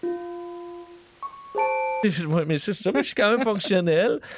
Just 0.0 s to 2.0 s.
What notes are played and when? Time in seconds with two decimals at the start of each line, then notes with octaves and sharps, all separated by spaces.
0.03 F4
1.23 C#6
1.55 G#4 C5 A5 D7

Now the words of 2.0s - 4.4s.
ouais, mais c'est ça. Moi, je suis quand même fonctionnel.